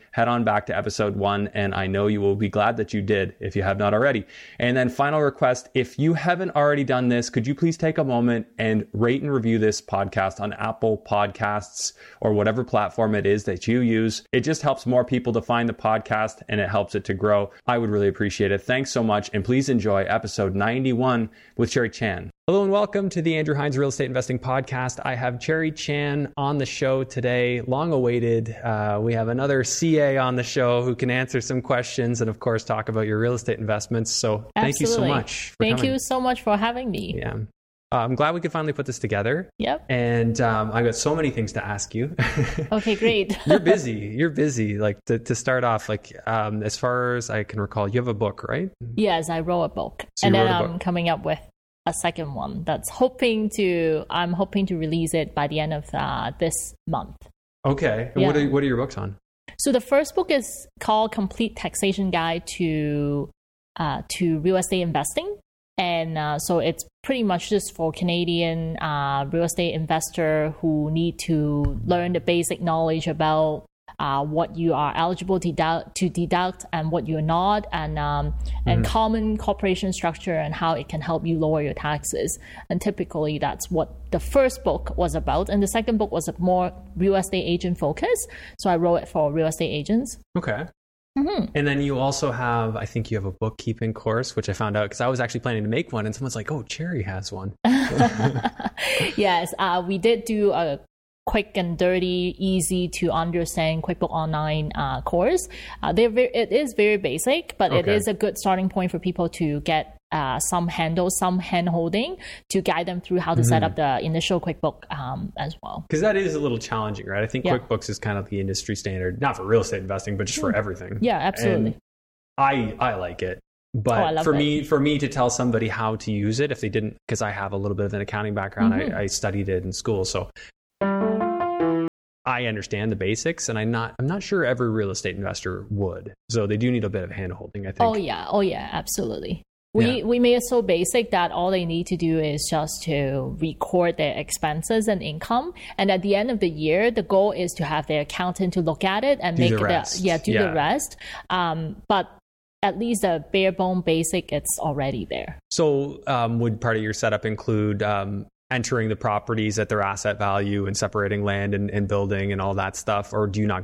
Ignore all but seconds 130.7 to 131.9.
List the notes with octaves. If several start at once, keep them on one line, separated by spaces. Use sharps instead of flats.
G3
A3
F4
F4
E3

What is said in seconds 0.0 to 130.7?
Head on back to episode one. And I know you will be glad that you did if you have not already. And then final request. If you haven't already done this, could you please take a moment and rate and review this podcast on Apple podcasts or whatever platform it is that you use? It just helps more people to find the podcast and it helps it to grow. I would really appreciate it. Thanks so much. And please enjoy episode 91 with Cherry Chan. Hello and welcome to the Andrew Hines Real Estate Investing Podcast. I have Cherry Chan on the show today, long awaited. Uh, we have another CA on the show who can answer some questions and, of course, talk about your real estate investments. So, thank you so much. thank coming. you so much for having me. Yeah. Uh, I'm glad we could finally put this together. Yep. And um, I've got so many things to ask you. okay, great. You're busy. You're busy. Like to, to start off, like um, as far as I can recall, you have a book, right? Yes, I wrote a book, So and then I'm coming up with a second one that's hoping to. I'm hoping to release it by the end of uh, this month. Okay. And what, are, what are your books on? So the first book is called Complete Taxation Guide to uh, to Real Estate Investing, and uh, so it's pretty much just for Canadian uh, real estate investor who need to learn the basic knowledge about. Uh, what you are eligible to deduct, to deduct and what you're not, and um, and common corporation structure and how it can help you lower your taxes. And typically, that's what the first book was about. And the second book was a more real estate agent focus. So I wrote it for real estate agents. Okay. Mm-hmm. And then you also have, I think you have a bookkeeping course, which I found out because I was actually planning to make one, and someone's like, "Oh, Cherry has one." yes, uh, we did do a quick and dirty, easy to understand QuickBook Online uh, course. Uh, they're very, it is very basic, but it Okay. is a good starting point for people to get uh, some handle, some hand holding to guide them through how to Mm-hmm. set up the initial QuickBook um, as well. Because that is a little challenging, right? I think Yeah. QuickBooks is kind of the industry standard, not for real estate investing, but just for everything. Yeah, absolutely. And I I like it. But Oh, for it. me, for me to tell somebody how to use it, if they didn't, because I have a little bit of an accounting background, Mhm. I, I studied it in school, so